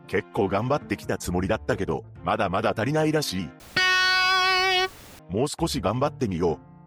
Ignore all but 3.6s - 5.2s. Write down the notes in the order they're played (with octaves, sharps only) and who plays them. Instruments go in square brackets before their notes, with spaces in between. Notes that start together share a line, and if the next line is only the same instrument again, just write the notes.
[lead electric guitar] F#4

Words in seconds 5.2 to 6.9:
もう少し頑張ってみよ